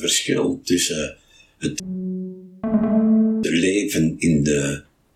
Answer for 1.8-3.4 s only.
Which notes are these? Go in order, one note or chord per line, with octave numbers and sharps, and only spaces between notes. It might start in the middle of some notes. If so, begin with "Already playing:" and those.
Already playing: F#3
A3
G#3
A3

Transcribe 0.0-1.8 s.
verschil tussen het